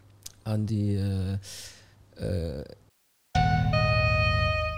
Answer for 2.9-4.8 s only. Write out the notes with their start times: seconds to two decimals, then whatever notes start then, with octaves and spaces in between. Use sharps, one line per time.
3.35 D#1 G#1 F#5
3.73 D#5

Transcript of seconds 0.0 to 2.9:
an die äh, äh,